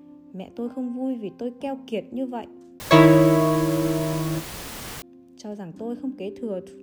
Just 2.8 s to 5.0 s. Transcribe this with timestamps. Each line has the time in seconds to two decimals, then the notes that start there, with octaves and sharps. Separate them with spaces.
2.91 D#3 E4 C#5